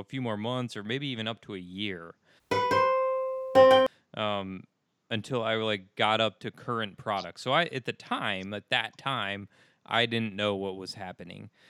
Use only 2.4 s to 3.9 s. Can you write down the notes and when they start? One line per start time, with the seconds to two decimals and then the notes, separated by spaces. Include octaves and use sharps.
2.51 B4
2.71 C5
3.55 C4
3.71 G5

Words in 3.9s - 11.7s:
Um until I like got up to current product. So I at the time, at that time, I didn't know what was happening.